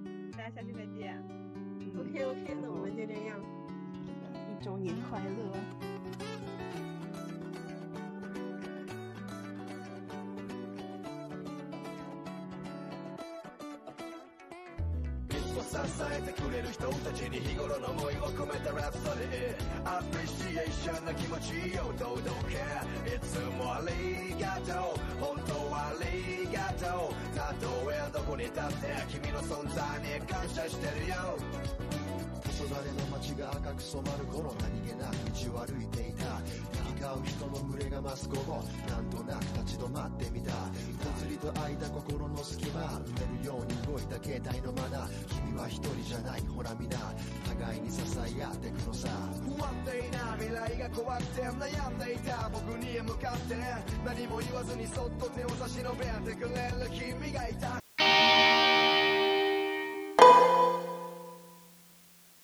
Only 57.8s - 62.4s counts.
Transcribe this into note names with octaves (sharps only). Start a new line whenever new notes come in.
D#4 G4
F3 B4